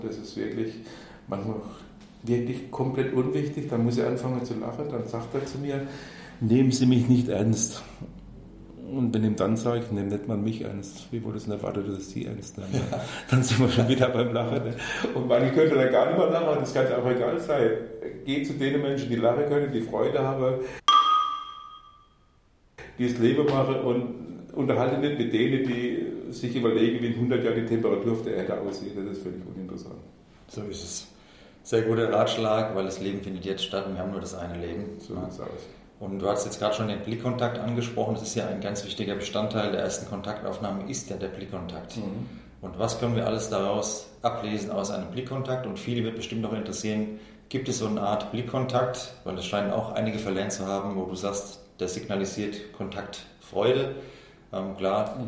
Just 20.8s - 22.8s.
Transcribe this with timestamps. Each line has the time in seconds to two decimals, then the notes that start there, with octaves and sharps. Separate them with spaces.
20.88 D6 D#6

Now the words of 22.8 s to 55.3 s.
die das Leben machen und unterhalte nicht mit denen, die sich überlegen, wie in 100 Jahren die Temperatur auf der Erde aussieht. Das ist völlig uninteressant. So ist es. Sehr guter Ratschlag, weil das Leben findet jetzt statt und wir haben nur das eine Leben. So sieht es aus. Und du hast jetzt gerade schon den Blickkontakt angesprochen. Das ist ja ein ganz wichtiger Bestandteil der ersten Kontaktaufnahme, ist ja der Blickkontakt. Mhm. Und was können wir alles daraus ablesen aus einem Blickkontakt? Und viele wird bestimmt auch interessieren, gibt es so eine Art Blickkontakt? Weil das scheinen auch einige verlernt zu haben, wo du sagst, der signalisiert Kontaktfreude. Ähm, klar, mhm.